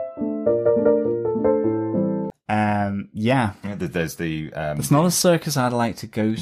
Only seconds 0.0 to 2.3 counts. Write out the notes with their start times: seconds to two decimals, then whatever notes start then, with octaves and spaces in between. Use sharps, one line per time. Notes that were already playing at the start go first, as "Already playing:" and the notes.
Already playing: C5 E5
0.17 A3 D4
0.46 A#2 A#4 D5
0.65 A#4 D5
0.76 A3 D4
0.85 A#4 D5
1.05 A#2 A#4
1.25 A4
1.35 A3 D4
1.44 A4 C5
1.64 A2
1.93 E3 G3 C4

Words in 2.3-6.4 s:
Um, yeah, Yeah, There's the um, it's not a circus I'd like to go to.